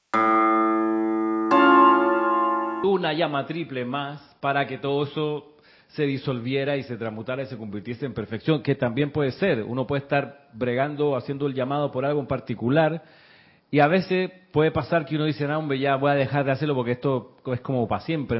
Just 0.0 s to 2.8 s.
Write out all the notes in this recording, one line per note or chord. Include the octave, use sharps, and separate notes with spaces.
A2
C#4 F4 F5 A5